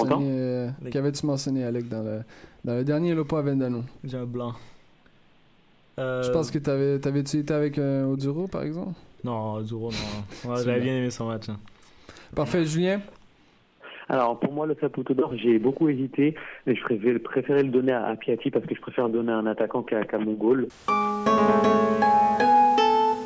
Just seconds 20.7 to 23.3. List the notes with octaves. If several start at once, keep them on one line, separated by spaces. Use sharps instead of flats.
G#3 D6
A3 C#5
G#3
A3
A3 C#5
G#5
B3 G#5
A4